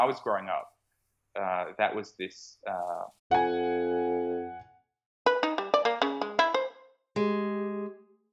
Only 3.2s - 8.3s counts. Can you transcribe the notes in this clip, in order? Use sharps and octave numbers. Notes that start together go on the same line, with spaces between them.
F2 F#5 G#5
B4
D#4
G3
D5
A#3
C#3
G#3
E4
C5
G#3 G4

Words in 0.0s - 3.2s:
I was growing up uh, that was this. Uh,